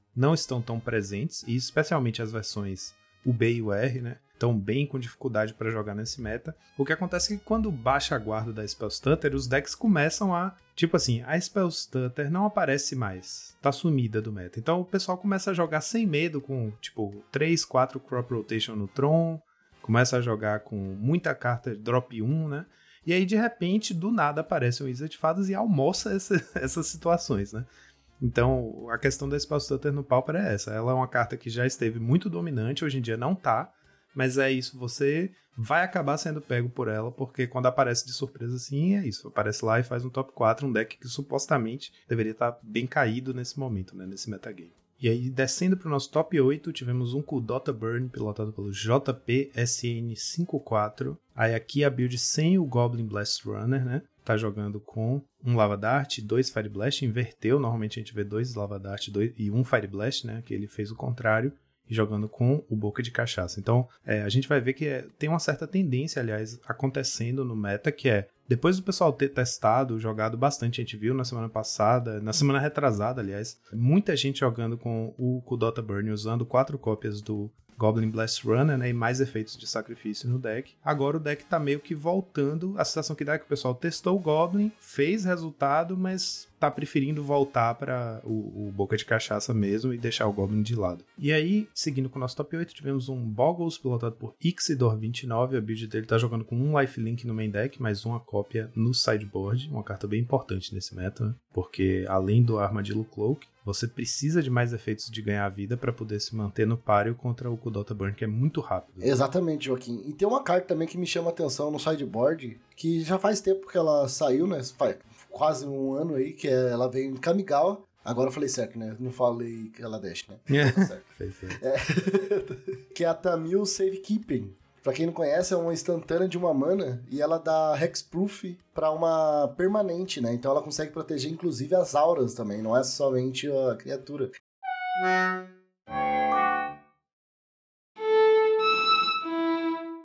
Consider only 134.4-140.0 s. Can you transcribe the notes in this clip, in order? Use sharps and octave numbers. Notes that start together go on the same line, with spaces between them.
F#5
F#3
D2 C#5 G5
F#4 D6
A4
E6
E4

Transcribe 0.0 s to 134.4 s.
não estão tão presentes, e especialmente as versões o B e o R, né? Estão bem com dificuldade para jogar nesse meta. O que acontece é que quando baixa a guarda da Spell Stutter, os decks começam a. Tipo assim, a Spell Stutter não aparece mais. Tá sumida do meta. Então o pessoal começa a jogar sem medo, com tipo 3, 4 Crop Rotation no Tron. Começa a jogar com muita carta drop 1, né? E aí, de repente, do nada aparece o Wizard de Fadas e almoça essa, essas situações, né? Então, a questão da Spell Stutter no Pauper é essa. Ela é uma carta que já esteve muito dominante, hoje em dia não tá, mas é isso, você vai acabar sendo pego por ela, porque quando aparece de surpresa assim, é isso. Aparece lá e faz um top 4, um deck que supostamente deveria estar tá bem caído nesse momento, né? Nesse metagame. E aí, descendo para o nosso top 8, tivemos um Kudota Burn, pilotado pelo JPSN54. Aí aqui a build sem o Goblin Blast Runner, né? Tá jogando com um Lava Dart, dois Fire Blast, inverteu. Normalmente a gente vê dois Lava Dart dois, e um Fire Blast, né? Que ele fez o contrário e jogando com o Boca de Cachaça. Então, é, a gente vai ver que é, tem uma certa tendência, aliás, acontecendo no meta, que é depois do pessoal ter testado, jogado bastante, a gente viu na semana passada, na semana retrasada, aliás, muita gente jogando com o Kudota Burn, usando quatro cópias do Goblin Blast Runner, né, e mais efeitos de sacrifício no deck. Agora o deck tá meio que voltando. A sensação que dá é que o pessoal testou o Goblin, fez resultado, mas tá preferindo voltar para o, o, Boca de Cachaça mesmo e deixar o Goblin de lado. E aí, seguindo com o nosso top 8, tivemos um Boggles pilotado por Ixidor29. A build dele tá jogando com um lifelink no main deck, mais uma cópia no sideboard. Uma carta bem importante nesse meta, né? porque além do Armadillo Cloak, você precisa de mais efeitos de ganhar vida para poder se manter no páreo contra o Kudota Burn, que é muito rápido. Exatamente, Joaquim. E tem uma carta também que me chama atenção no sideboard, que já faz tempo que ela saiu, né? Faz quase um ano aí, que ela veio em Kamigawa. Agora eu falei certo, né? Não falei Kaladesh, né? É. Tá certo. Fez certo. É. que é a Tamil Safekeeping. Pra quem não conhece, é uma instantânea de uma mana e ela dá Hexproof para uma permanente, né? Então ela consegue proteger inclusive as auras também, não é somente a criatura.